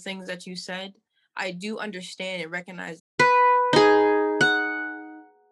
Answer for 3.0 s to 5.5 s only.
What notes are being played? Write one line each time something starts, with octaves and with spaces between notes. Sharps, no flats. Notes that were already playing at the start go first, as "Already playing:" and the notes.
B4
D#4 G#4
F#5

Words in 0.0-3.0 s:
things that you said, I do understand and recognize